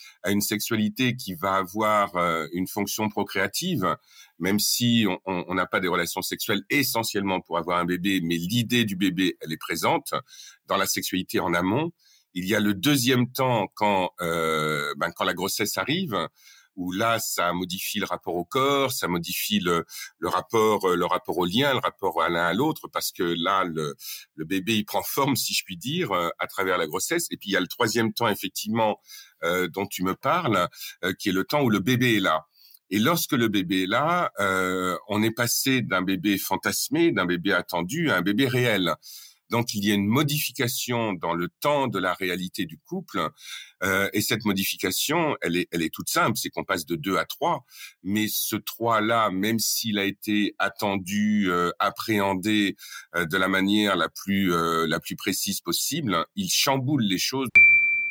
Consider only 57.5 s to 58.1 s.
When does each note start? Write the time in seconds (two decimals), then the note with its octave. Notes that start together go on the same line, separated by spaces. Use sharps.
57.55 D7